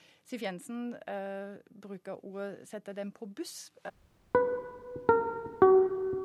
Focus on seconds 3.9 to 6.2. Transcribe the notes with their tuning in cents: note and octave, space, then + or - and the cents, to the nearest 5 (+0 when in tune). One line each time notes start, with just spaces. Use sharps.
B4 +0
A#4 -25
F#4 +35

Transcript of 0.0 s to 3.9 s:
Siv Jensen bruker ordet 'setter dem på buss'